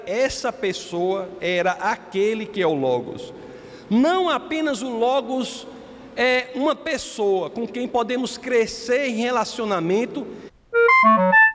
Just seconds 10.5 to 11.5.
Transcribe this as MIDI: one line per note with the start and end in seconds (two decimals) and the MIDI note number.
10.74 10.87 70
10.88 11.00 84
11.04 11.17 57
11.17 11.31 54
11.32 11.45 81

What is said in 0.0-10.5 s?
essa pessoa, era aquele que é o Logos. Não apenas o Logos é uma pessoa com quem podemos crescer em relacionamento,